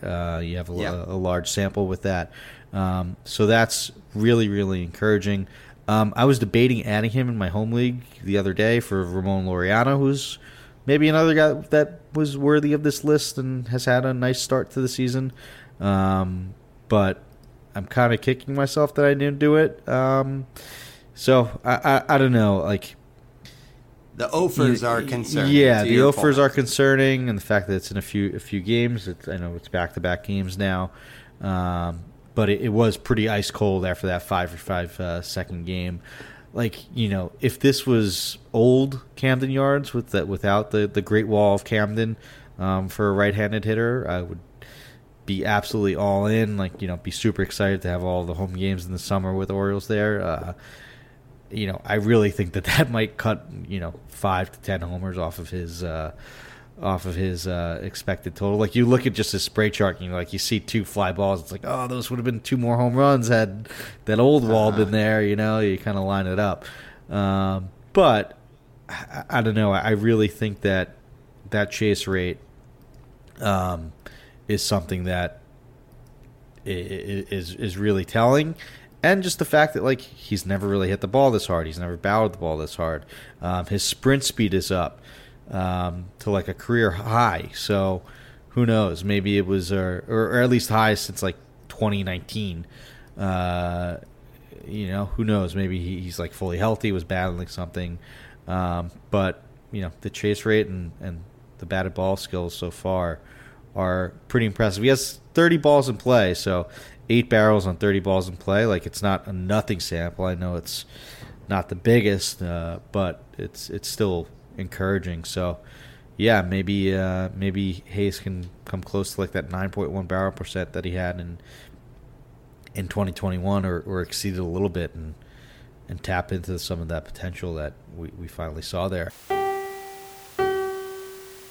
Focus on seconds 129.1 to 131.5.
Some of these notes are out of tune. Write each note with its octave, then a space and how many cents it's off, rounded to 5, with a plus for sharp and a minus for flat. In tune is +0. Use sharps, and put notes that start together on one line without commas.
G4 -10
G4 -40